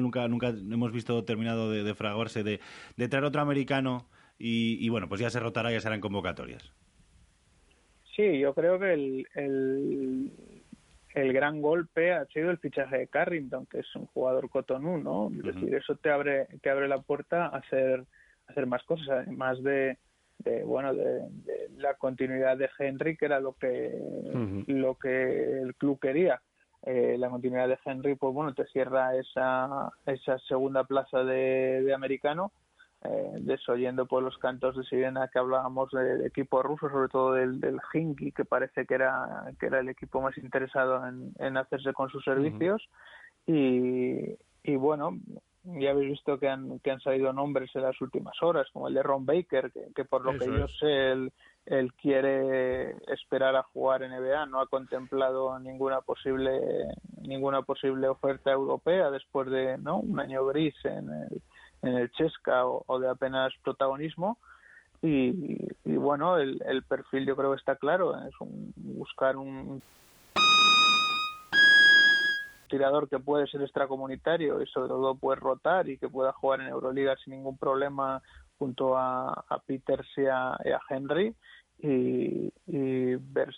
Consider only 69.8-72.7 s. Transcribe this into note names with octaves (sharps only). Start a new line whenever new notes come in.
D#6
G#6